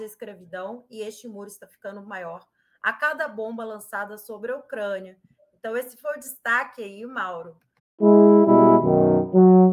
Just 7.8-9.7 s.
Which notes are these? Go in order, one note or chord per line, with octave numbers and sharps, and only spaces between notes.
G#3 E4
B2 G3 G#3 E4
F#2 B2 D#3
F#3